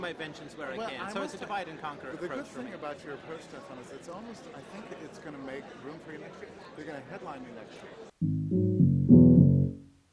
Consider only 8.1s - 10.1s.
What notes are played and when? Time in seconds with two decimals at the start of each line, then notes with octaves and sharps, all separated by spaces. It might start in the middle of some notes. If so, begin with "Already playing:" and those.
8.21 G#1
8.51 G#2 F#3
8.79 F#1
9.09 E2 B2 F#3
9.37 F#1